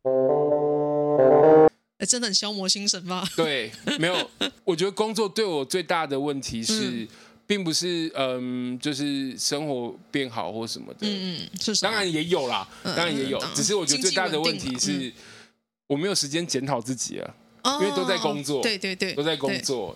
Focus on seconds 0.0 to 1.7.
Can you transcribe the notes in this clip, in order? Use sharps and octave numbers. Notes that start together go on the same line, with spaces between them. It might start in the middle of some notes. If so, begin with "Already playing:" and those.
C3
D3
D3
C3
D3
D#3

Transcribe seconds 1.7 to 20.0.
哎，真的很消磨心神吧？对，没有。我觉得工作对我最大的问题是，嗯、并不是嗯，就是生活变好或什么的。嗯嗯，当然也有啦，嗯、当然也有。嗯、只是我觉得最大的问题是，我没有时间检讨自己了，嗯、因为都在工作。对对对，都在工作。